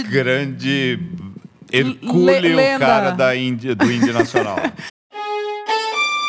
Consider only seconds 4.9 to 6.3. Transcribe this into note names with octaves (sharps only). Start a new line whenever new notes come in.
G#4
A4
D6